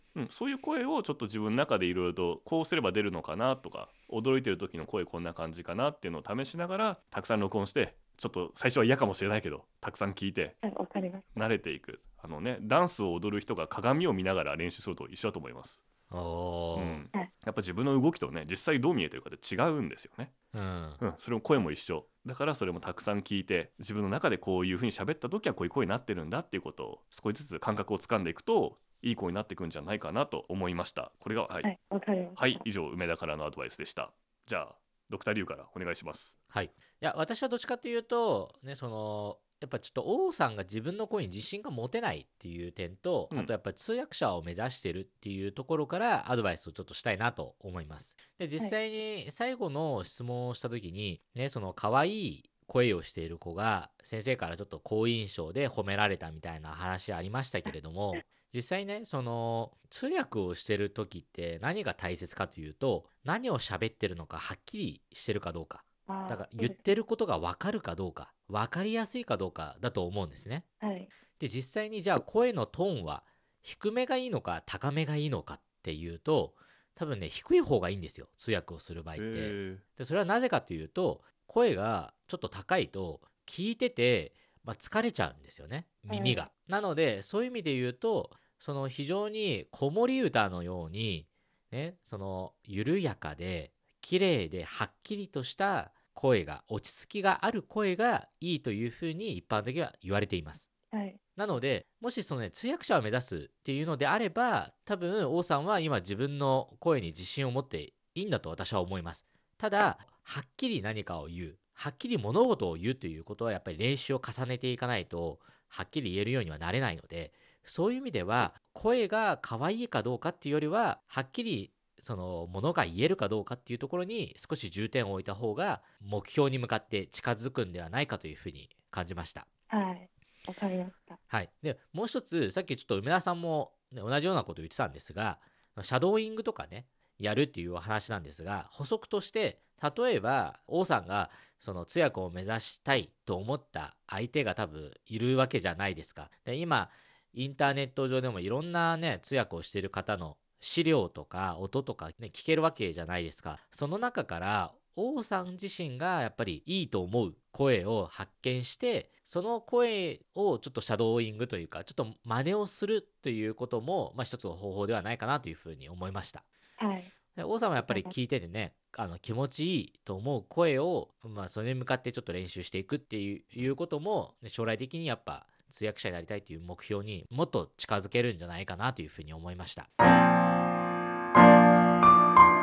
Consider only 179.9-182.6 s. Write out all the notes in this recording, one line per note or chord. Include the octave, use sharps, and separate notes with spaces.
A#2 F3 C4 A#5
A#2 F3 A#3 D4 C6
D6
C6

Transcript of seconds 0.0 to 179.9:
うん、そういう声をちょっと自分の中でいろいろとこうすれば出るのかなとか驚いてる時の声こんな感じかなっていうのを試しながらたくさん録音してちょっと最初は嫌かもしれないけどたくさん聞いて。慣れていく。あのねダンスを踊る人が鏡を見ながら練習すると一緒だと思います、うん、はい。やっぱ自分の動きとね実際どう見えてるかって違うんですよね、うん。うん、それも声も一緒。だからそれもたくさん聞いて自分の中でこういう風に喋った時はこういう声になってるんだっていうことを少しずつ感覚をつかんでいくといい声になっていくんじゃないかなと思いました。これがはい、はい、わかりました。はい、以上梅田からのアドバイスでした。じゃあドクターリュウからお願いしますはい。いや、私はどっちかというと、ね、その、やっぱちょっと王さんが自分の声に自信が持てないっていう点と、うんあとやっぱり通訳者を目指してるっていうところからアドバイスをちょっとしたいなと思います。で、実際に最後の質問をした時に、ね、その可愛い声をしている子が先生からちょっと好印象で褒められたみたいな話ありましたけれども、実際ね、その通訳をしてる時って何が大切かというと、何を喋ってるのかはっきりしてるかどうか。だから言ってることが分かるかどうか、分かりやすいかどうかだと思うんですね。はい。で、実際にじゃあ声のトーンは低めがいいのか高めがいいのかっていうと、多分ね、低い方がいいんですよ。通訳をする場合って。えで、それはなぜかというと、声がちょっと高いと聞いてて、まあ、疲れちゃうんですよね。耳が。なので、そういう意味で言うと、その非常に子守歌のように、ね、その緩やかで、綺麗ではっきりとした声が、落ち着きがある声がいいというふうに一般的には言われています。はい。なので、もしそのね、通訳者を目指すっていうのであれば、多分、王さんは今自分の声に自信を持っていいんだと私は思います。ただ、はっきり何かを言う。はっきり物事を言うということはやっぱり練習を重ねていかないと、はっきり言えるようにはなれないので、そういう意味では、声が可愛いかどうかっていうよりは、はっきりそのものが言えるかどうかっていうところに少し重点を置いた方が目標に向かって近づくんではないかというふうに感じました。はい。わかりました。はい。で、もう一つ、さっきちょっと梅田さんも、ね、同じようなことを言ってたんですが、シャドーイングとかね、やるっていうお話なんですが、補足として、例えば、王さんが、その通訳を目指したいと思った相手が多分いるわけじゃないですか。で、今、インターネット上でもいろんなね、通訳をしている方の資料とか音とかね、聞けるわけじゃないですか。その中から、王さん自身がやっぱりいいと思う声を発見して、その声をちょっとシャドーイングというか、ちょっと真似をするということも、まあ一つの方法ではないかなというふうに思いました。はい。で王さんはやっぱり聞いててね、あの気持ちいいと思う声を、まあ、それに向かってちょっと練習していくっていういうことも、ね将来的にやっぱ通訳者になりたいという目標にもっと近づけるんじゃないかなというふうに思いました。